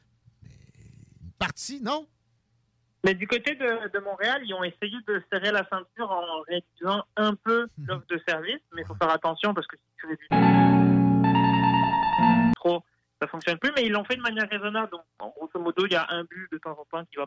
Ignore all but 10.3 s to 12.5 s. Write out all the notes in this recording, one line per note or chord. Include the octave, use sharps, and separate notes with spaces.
E2 B2 F#3 A3 C#4 G#5
A5
G#5
A5
A#5
A5
A#5
A5
A#5
A5
A#5
A5
A#5
A2 F3 A#3 A5